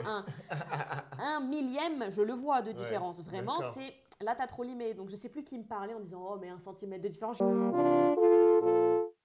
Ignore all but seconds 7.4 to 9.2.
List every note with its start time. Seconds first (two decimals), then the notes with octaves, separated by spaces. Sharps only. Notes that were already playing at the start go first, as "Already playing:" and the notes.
Already playing: G3 A#3
7.72 C3 E3 D4 F4
8.17 F4 A4
8.61 A#2 F3 F4 A4